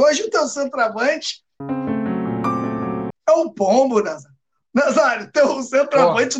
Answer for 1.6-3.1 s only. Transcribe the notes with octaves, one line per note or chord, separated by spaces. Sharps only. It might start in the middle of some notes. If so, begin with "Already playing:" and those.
Already playing: C#3
C4
A3
F#3
A#2
C4 D6
A3
F#3